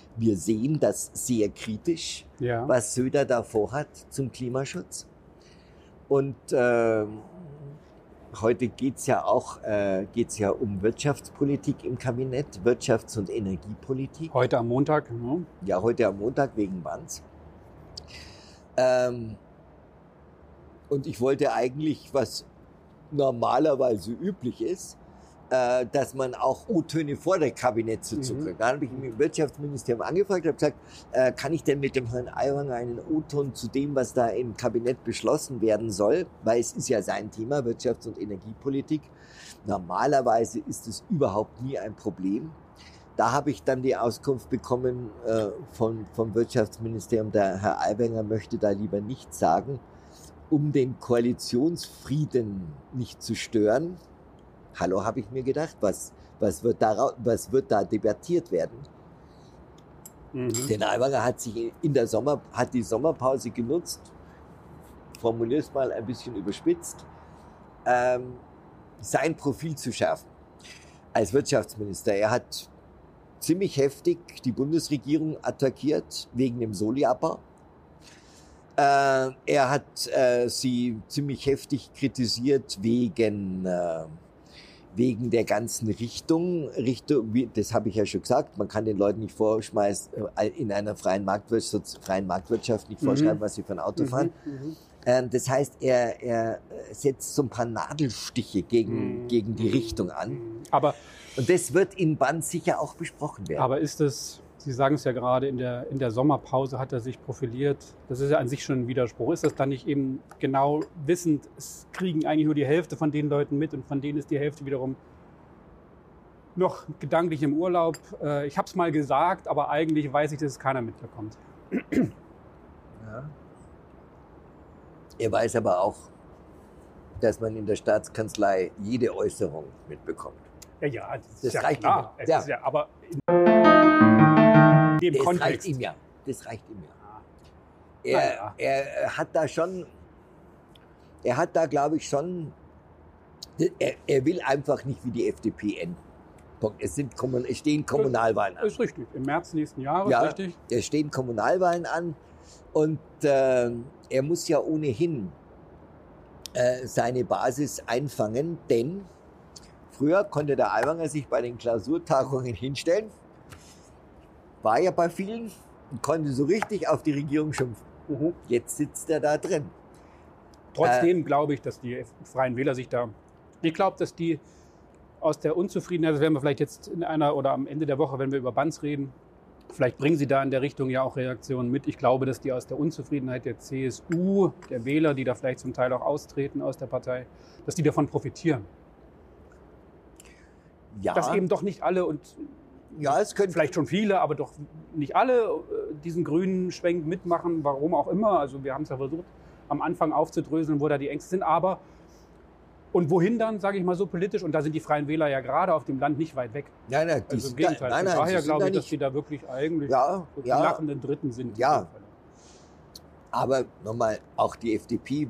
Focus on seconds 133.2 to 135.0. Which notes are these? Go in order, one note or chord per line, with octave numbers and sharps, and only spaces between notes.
F3
A3
D#4
D#4
A2
D#3
A3
D#3
D#3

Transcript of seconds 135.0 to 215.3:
dem das Kontext. Reicht ihm ja. Das reicht ihm ja. Er, ja. er hat da schon, er hat da, glaube ich, schon, er, er will einfach nicht wie die FDP enden. Es, sind, es stehen Kommunalwahlen an. Das ist richtig. Im März nächsten Jahres, ja, richtig. Es stehen Kommunalwahlen an und äh, er muss ja ohnehin äh, seine Basis einfangen, denn Früher konnte der Aiwanger sich bei den Klausurtagungen hinstellen, war ja bei vielen und konnte so richtig auf die Regierung schimpfen. Mhm. Jetzt sitzt er da drin. Trotzdem äh, glaube ich, dass die Freien Wähler sich da, ich glaube, dass die aus der Unzufriedenheit, das werden wir vielleicht jetzt in einer oder am Ende der Woche, wenn wir über Bands reden, vielleicht bringen sie da in der Richtung ja auch Reaktionen mit. Ich glaube, dass die aus der Unzufriedenheit der CSU, der Wähler, die da vielleicht zum Teil auch austreten aus der Partei, dass die davon profitieren ja. dass eben doch nicht alle und ja, es können vielleicht schon viele, aber doch nicht alle äh, diesen grünen Schwenk mitmachen, warum auch immer. Also wir haben es ja versucht, am Anfang aufzudröseln, wo da die Ängste sind. Aber und wohin dann, sage ich mal so politisch? Und da sind die Freien Wähler ja gerade auf dem Land nicht weit weg. Nein, nein, also im Gegenteil. Nein, nein, daher glaube ich, dass die da wirklich eigentlich ja, die ja, lachenden Dritten sind. Ja, aber nochmal, auch die FDP